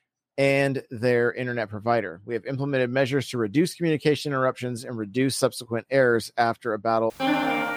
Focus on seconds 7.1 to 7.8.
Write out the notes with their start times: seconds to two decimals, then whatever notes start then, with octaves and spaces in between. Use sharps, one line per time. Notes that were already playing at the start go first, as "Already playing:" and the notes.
7.20 C4
7.27 D4
7.34 C4
7.43 A#3